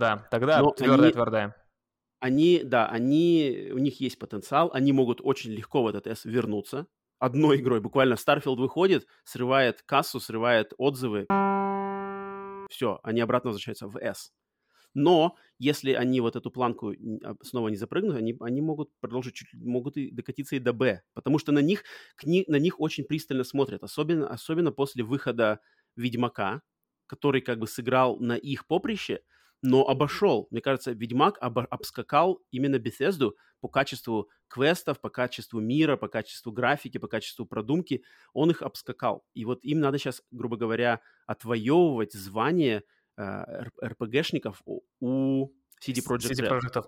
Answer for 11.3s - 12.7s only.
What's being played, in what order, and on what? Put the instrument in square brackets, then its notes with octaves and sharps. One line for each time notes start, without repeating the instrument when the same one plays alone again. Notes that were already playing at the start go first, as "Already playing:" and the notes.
Already playing: [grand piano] G3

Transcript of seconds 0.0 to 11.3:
да. Тогда твердая-твердая. Они, да, они, у них есть потенциал, они могут очень легко в этот S вернуться одной игрой. Буквально Starfield выходит, срывает кассу, срывает отзывы,